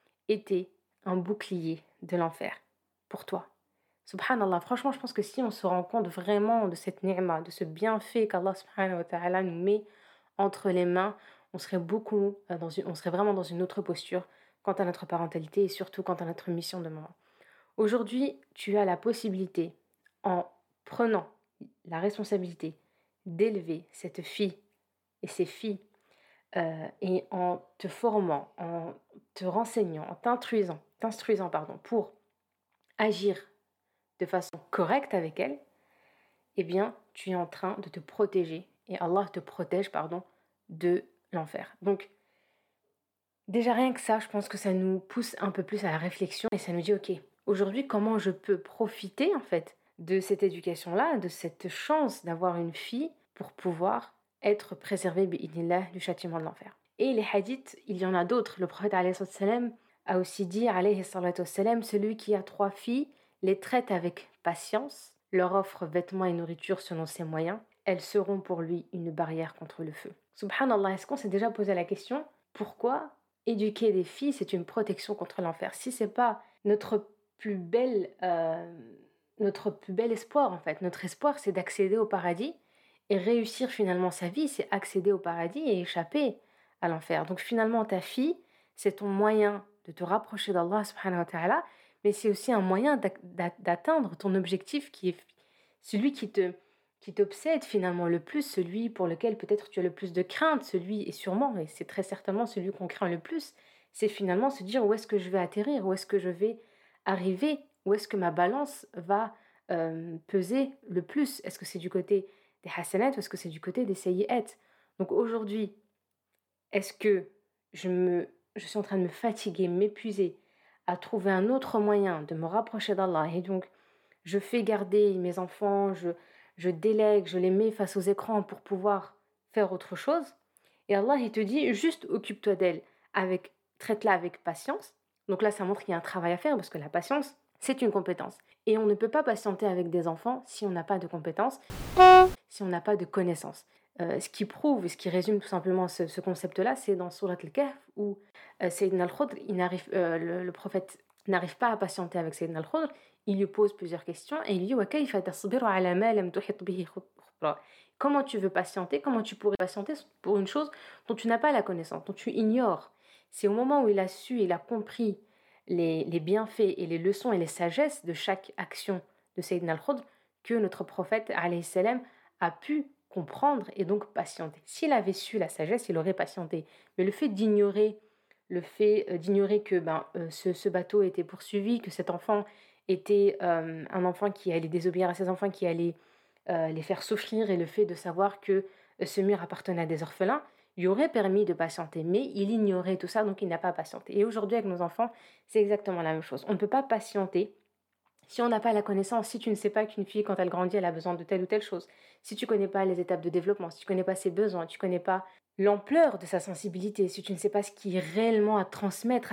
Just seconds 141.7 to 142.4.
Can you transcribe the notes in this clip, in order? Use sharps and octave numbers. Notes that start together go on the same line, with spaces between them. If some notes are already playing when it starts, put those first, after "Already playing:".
F#4